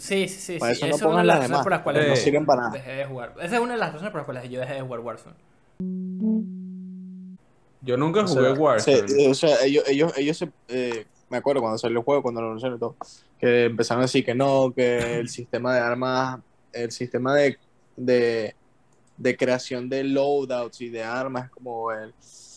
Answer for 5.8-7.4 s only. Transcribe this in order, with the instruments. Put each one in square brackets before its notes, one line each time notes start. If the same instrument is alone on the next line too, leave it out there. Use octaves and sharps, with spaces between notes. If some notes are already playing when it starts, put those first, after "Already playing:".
Already playing: [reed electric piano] F#3
[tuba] A3